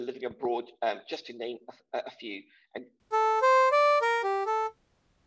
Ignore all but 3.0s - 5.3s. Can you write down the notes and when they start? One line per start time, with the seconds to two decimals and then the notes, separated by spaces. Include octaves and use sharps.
3.12 A4
3.42 C5
3.72 D5
4.02 A#4
4.23 G4
4.46 A4